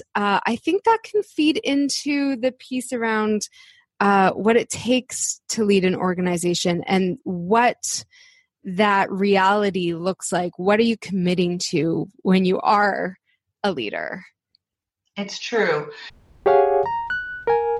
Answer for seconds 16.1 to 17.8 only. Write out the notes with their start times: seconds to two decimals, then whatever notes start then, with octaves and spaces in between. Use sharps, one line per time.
16.46 G4 G#4 C#5 F5 F#5 G#5
16.86 A#5
17.10 F#6
17.47 A#4 G#5